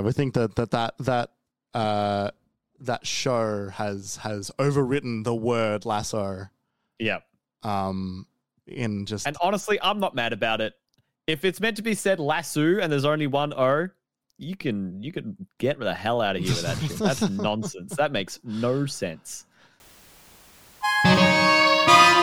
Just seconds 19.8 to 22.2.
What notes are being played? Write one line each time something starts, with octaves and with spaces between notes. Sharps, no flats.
G#5 C6
F#3 D#4
C#5
F3 F4 B5 D#6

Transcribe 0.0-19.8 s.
We think that that that that uh that show has has overwritten the word lasso yeah. um in just And honestly, I'm not mad about it. If it's meant to be said lasso and there's only one O, you can you can get the hell out of here with that shit. That's nonsense. That makes no sense.